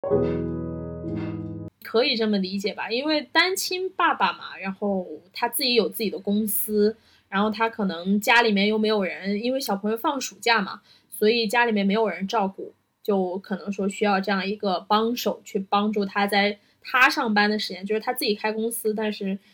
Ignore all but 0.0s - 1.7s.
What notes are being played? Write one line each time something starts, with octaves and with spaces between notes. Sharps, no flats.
C#5
E2 B2 F#3 G#4 B4
G#2 E3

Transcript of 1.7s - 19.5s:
可以这么理解吧，因为单亲爸爸嘛，然后他自己有自己的公司，然后他可能家里面又没有人，因为小朋友放暑假嘛，所以家里面没有人照顾，就可能说需要这样一个帮手去帮助他在他上班的时间，就是他自己开公司，但是。